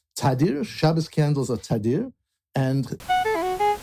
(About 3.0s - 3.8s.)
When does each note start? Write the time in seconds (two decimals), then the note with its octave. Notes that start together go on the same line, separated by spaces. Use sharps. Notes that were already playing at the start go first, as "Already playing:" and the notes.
3.09 F#5
3.25 A4
3.36 E4
3.42 F#4
3.60 G#4